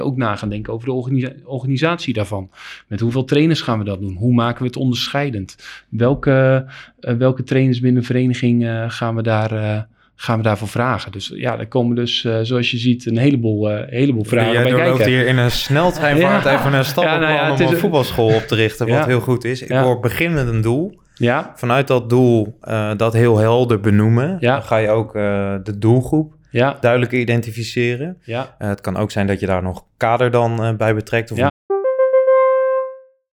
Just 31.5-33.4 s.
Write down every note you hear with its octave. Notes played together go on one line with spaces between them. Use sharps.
G4
C5
C5
C5
C5